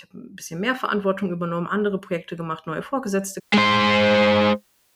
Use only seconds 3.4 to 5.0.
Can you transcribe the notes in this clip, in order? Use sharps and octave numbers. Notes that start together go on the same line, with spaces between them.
G#3 C5